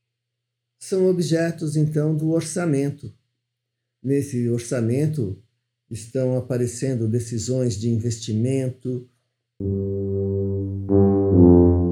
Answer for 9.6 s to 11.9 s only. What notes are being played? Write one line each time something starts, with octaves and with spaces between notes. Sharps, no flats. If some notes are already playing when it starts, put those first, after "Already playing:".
Already playing: G2
G2
F2